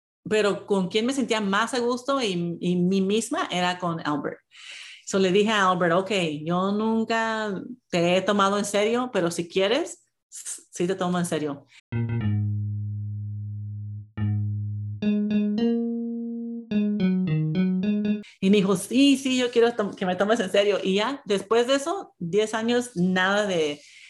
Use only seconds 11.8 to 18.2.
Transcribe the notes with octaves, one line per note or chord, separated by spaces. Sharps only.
A#2
A#2
G#2
G#2
G#3
G#3
A#3
G#3
F#3
D#3
F#3
G#3
G#3